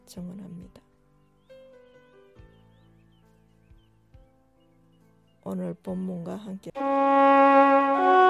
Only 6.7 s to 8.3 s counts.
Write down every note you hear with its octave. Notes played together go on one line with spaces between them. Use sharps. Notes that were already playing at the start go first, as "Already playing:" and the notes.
C#4
F#4